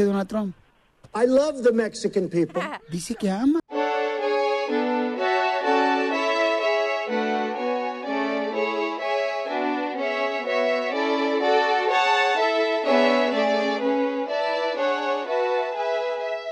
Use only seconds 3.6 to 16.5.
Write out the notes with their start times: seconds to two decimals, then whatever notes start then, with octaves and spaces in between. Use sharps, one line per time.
3.72 D4 A4 C#5 F#5
4.20 G#4 C#5 G#5
4.69 B3 D4 A4
5.16 F#4 C#5 E5 A5
5.64 C#4 F#4 A4 D5 A5
6.12 E4 A4 C#5 E5
6.61 G#4 C#5 E5
7.09 A3 D4 F#4 B4 F#5
7.56 B3 F#4 C#5 G#5
8.05 A3 C#4 G#4 D5
8.53 E4 G#4 C#5
9.01 G#4 C#5 E5 G#5
9.48 B3 D4 F#4
9.97 C#4 G#4 C#5 E5
10.45 B3 F#4 C#5 E5
10.93 C#4 E4 A4 D5
11.42 F#4 A4 D5
11.89 G#4 C#5 F#5 A5
12.37 E4 A4 E5
12.85 B3 D4 G#4 C#5 E5
13.33 A3 C#4 G#4 D5
13.81 C#4 G#4 B4
14.30 E4 B4 D5 A5
14.77 D4 G#4 C#5 F#5
15.25 F#4 B4 E5 A5
15.73 G#4 B4 E5 G#5
16.22 E5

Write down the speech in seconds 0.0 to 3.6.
Donald Trump. I love the Mexican people. Dice que ama